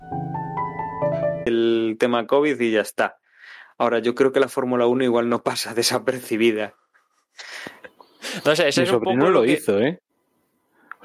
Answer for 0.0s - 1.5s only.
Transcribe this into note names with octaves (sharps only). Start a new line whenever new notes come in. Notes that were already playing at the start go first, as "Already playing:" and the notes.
Already playing: E3 F#5
C#3 E3 G5
A5
B5
A5
C#3 E3 D5
E5
D5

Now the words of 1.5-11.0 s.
el tema COVID y ya está. Ahora, yo creo que la Fórmula 1 igual no pasa desapercibida. No sé, mi sobrino lo, hizo, ¿eh? O